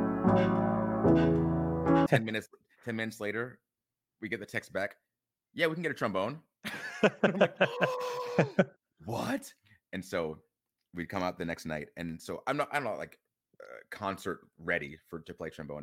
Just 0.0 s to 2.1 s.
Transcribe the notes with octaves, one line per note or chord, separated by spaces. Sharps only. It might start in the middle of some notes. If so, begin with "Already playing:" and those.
Already playing: B1 A2 F#3 A3 C#4
A1 A2 F#3
E2 C#3 E3 B3 E4
E3 C#4